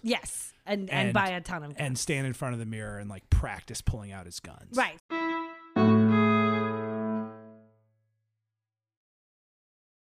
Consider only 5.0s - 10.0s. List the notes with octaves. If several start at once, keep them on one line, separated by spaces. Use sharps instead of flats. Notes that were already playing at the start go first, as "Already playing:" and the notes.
E4
A2 F#4
G#4